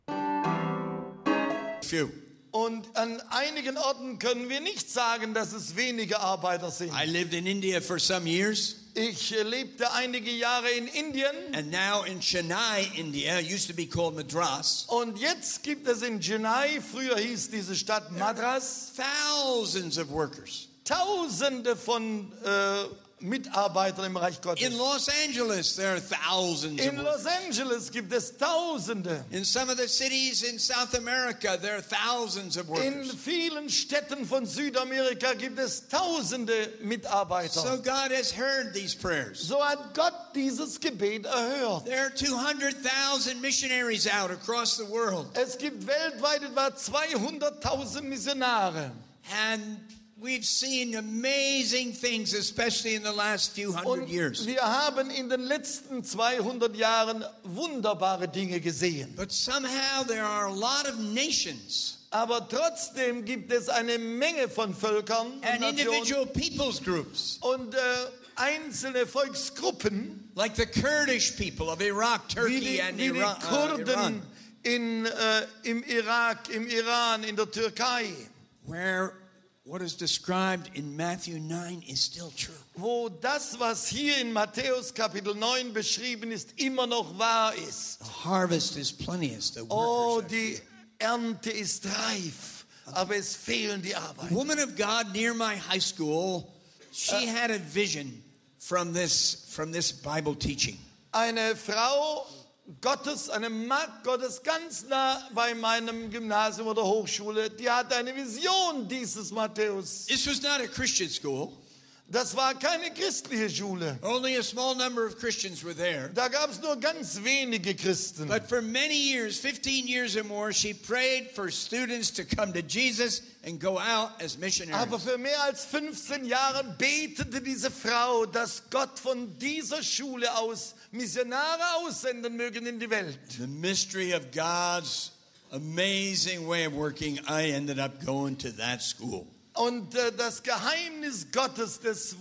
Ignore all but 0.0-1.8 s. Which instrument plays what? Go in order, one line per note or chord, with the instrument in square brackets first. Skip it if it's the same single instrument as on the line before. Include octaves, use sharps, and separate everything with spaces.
[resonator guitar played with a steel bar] G3 D4
E2 G3 C4 F#4
G#3 C#4 D#4 G#4 C#5 A#5
E5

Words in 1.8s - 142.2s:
few. Und an einigen Orten können wir nicht sagen, dass es wenige Arbeiter sind. I lived in India for some years, Ich lebte einige Jahre in Indien and now in Chennai, India, used to be called Madras. und jetzt gibt es in Chennai, früher hieß diese Stadt Madras, Thousands of workers. Tausende von äh, Mitarbeitern im Reich Gottes. In Los Angeles, there are thousands In. Los Angeles gibt es Tausende. In some of the cities in South America, there are thousands of In workers. vielen Städten von Südamerika gibt es Tausende Mitarbeiter. So God has heard these prayers. So hat Gott dieses Gebet erhört. There are 200,000 missionaries out across the world. Es gibt weltweit etwa 200.000 Missionare. And we've seen amazing things, especially in the last few hundred Und years. wir haben in den letzten 200 Jahren wunderbare Dinge gesehen. But somehow there are a lot of nations Aber trotzdem gibt es eine Menge von Völkern und and Nationen individual peoples groups, und äh, einzelne Volksgruppen, like the Kurdish people of Iraq, wie Turkey, die, and wie die Iran. uh, Kurden Iran, in, äh, im Irak, im Iran, in der Türkei, where what is described in Matthew 9 is still true. wo das, was hier in Matthäus Kapitel 9 beschrieben ist, immer noch wahr ist. The harvest is plenteous. The Oh, die Ernte ist reif, aber es fehlen die A Arbeiter. woman of God near my high school, she äh. had a vision from this from this Bible teaching. Eine Frau Gottes, eine Magd Gottes ganz nah bei meinem Gymnasium oder Hochschule, die hatte eine Vision dieses Matthäus. This was not a Christian school. Das war keine christliche Schule. Only a small number of Christians were there. Da gab es nur ganz wenige Christen. But for many years, 15 years or more, she prayed for students to come to Jesus and go out as Aber missionaries. für mehr als 15 Jahre betete diese Frau, dass Gott von dieser Schule aus Missionare aussenden mögen in die Welt. The mystery of God's amazing way of working, I ended up going to that school. Und äh, das Geheimnis Gottes, das